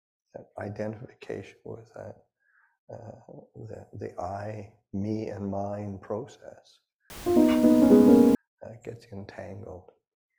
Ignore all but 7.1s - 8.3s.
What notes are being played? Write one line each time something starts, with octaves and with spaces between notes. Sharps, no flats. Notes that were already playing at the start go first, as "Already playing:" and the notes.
F4
B3 D#4
B3 D#4
C#4
G#3 B3
A#3 C#4